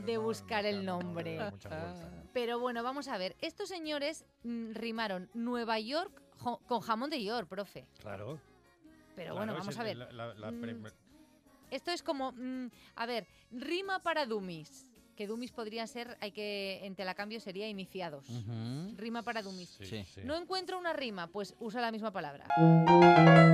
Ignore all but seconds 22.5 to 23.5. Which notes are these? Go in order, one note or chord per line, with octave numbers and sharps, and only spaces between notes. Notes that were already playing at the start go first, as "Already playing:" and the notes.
Already playing: F5 G#5
E3
F3 G5 A#5
F5 G#5
E3 E5 G5
C#5 F5
E5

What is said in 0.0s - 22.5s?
de no? buscar el Mecano, nombre. Pero bueno, vamos a ver. Estos señores mm, rimaron Nueva York con jamón de York, profe. Claro. Pero bueno, vamos a ver. la- la- la Mm, Esto es como, mm, a ver, rima para dummies. Que dummies podría ser, hay que, en telacambio sería iniciados. Rima para dummies. Sí, Sí. sí. No encuentro una rima, pues usa la misma palabra.